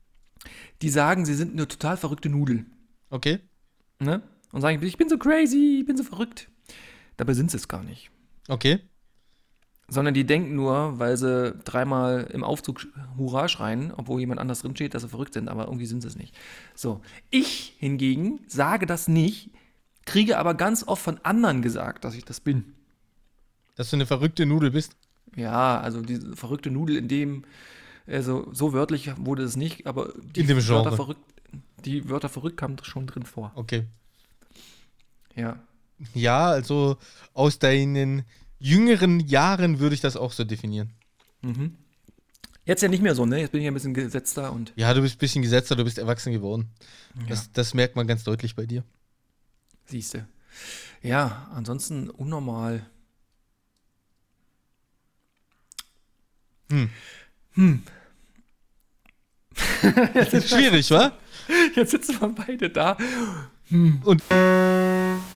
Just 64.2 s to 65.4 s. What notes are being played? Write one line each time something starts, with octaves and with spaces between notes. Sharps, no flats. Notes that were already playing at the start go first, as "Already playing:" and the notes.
F#3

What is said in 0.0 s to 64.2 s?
die sagen, sie sind eine total verrückte Nudel. Okay. Ne? Und sagen, ich bin so crazy, ich bin so verrückt. Dabei sind sie es gar nicht. Okay. Sondern die denken nur, weil sie dreimal im Aufzug Hurra schreien, obwohl jemand anders drin steht, dass sie verrückt sind, aber irgendwie sind sie es nicht. So. Ich hingegen sage das nicht, kriege aber ganz oft von anderen gesagt, dass ich das bin. Dass du eine verrückte Nudel bist. Ja, also diese verrückte Nudel in dem, also so wörtlich wurde es nicht, aber die. Wörter verrückt, die Wörter verrückt kamen schon drin vor. Okay. Ja. Ja, also aus deinen jüngeren Jahren würde ich das auch so definieren. Mhm. Jetzt ja nicht mehr so, ne? Jetzt bin ich ja ein bisschen gesetzter und Ja, du bist ein bisschen gesetzter, du bist erwachsen geworden. Das, das merkt man ganz deutlich bei dir. siehste. Ja, ansonsten unnormal. Hm. Hm. Schwierig, wa? Jetzt sitzen wir beide da. Und